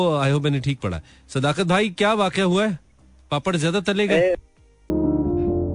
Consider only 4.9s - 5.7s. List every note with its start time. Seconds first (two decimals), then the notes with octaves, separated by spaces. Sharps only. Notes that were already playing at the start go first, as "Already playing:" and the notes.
Already playing: D2 F3 G#3 D#4
5.04 D3
5.25 F1 F4
5.47 F1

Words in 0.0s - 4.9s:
आई होप मैंने ठीक पढ़ा। सदाकत भाई क्या वाक्य हुआ है? पापड़ ज़्यादा तले गए